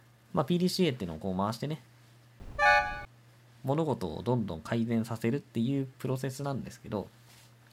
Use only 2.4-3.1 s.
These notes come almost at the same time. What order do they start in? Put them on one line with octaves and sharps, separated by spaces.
D5 G#5 F#5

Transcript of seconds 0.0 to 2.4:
まあ PDCA っていうのをこう回してね、